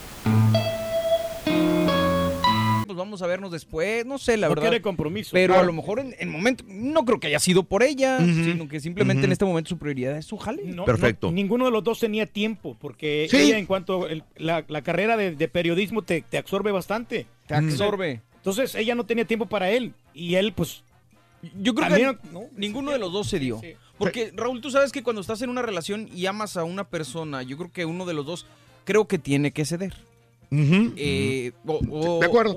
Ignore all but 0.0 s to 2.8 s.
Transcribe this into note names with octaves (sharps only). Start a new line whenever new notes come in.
A2
E5
F3 D#4
F2 C#5
A2 B5